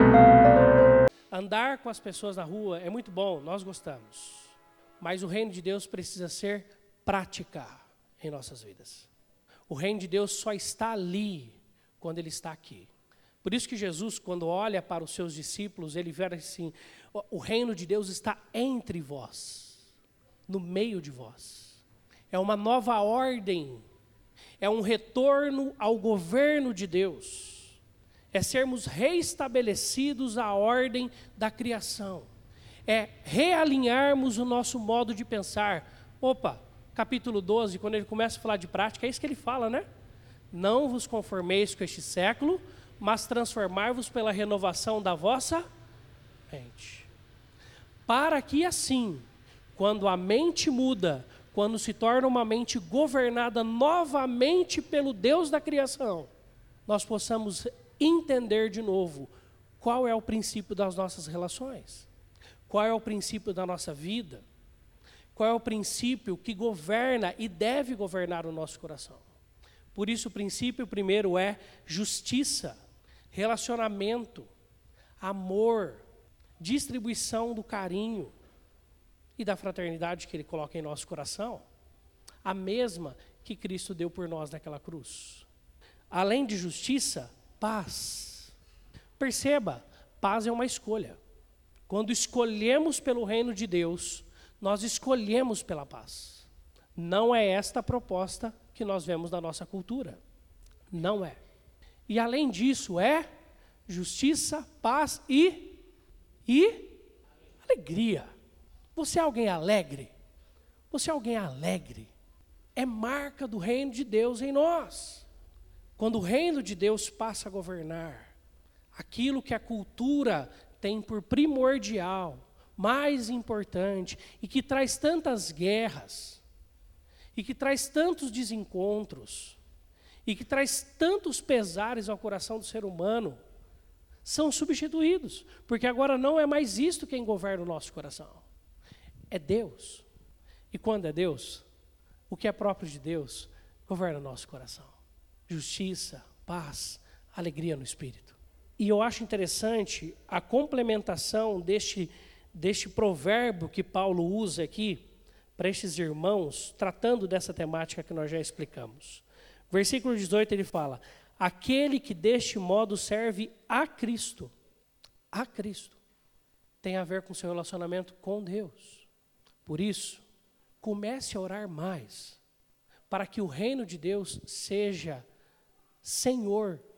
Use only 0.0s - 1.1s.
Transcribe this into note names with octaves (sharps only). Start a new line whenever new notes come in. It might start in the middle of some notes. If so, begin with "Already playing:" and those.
Already playing: C2 B2 A3
F5
D5
C5
C5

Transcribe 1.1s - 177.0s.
Andar com as pessoas na rua é muito bom, nós gostamos. Mas o reino de Deus precisa ser prática em nossas vidas. O reino de Deus só está ali quando ele está aqui. Por isso que Jesus, quando olha para os seus discípulos, ele vê assim: o reino de Deus está entre vós, no meio de vós. É uma nova ordem, é um retorno ao governo de Deus é sermos reestabelecidos à ordem da criação, é realinharmos o nosso modo de pensar. Opa, capítulo 12, quando ele começa a falar de prática, é isso que ele fala, né? Não vos conformeis com este século, mas transformar-vos pela renovação da vossa mente. Para que assim, quando a mente muda, quando se torna uma mente governada novamente pelo Deus da criação, nós possamos entender de novo qual é o princípio das nossas relações, qual é o princípio da nossa vida, qual é o princípio que governa e deve governar o nosso coração. Por isso, o princípio primeiro é justiça, relacionamento, amor, distribuição do carinho e da fraternidade que Ele coloca em nosso coração, a mesma que Cristo deu por nós naquela cruz. Além de justiça, paz. Perceba, paz é uma escolha. Quando escolhemos pelo reino de Deus, nós escolhemos pela paz. Não é esta a proposta que nós vemos na nossa cultura. Não é. E além disso, é justiça, paz e, e alegria. Você é alguém alegre? Você é alguém alegre? É marca do reino de Deus em nós. Quando o reino de Deus passa a governar, aquilo que a cultura tem por primordial, mais importante, e que traz tantas guerras, e que traz tantos desencontros, e que traz tantos pesares ao coração do ser humano, são substituídos, porque agora não é mais isto quem governa o nosso coração. É Deus. E quando é Deus, o que é próprio de Deus governa o nosso coração. Justiça, paz, alegria no espírito. E eu acho interessante a complementação deste, deste provérbio que Paulo usa aqui para estes irmãos, tratando dessa temática que nós já explicamos. Versículo 18 ele fala: Aquele que deste modo serve a Cristo, a Cristo, tem a ver com seu relacionamento com Deus. Por isso, comece a orar mais, para que o reino de Deus seja senhor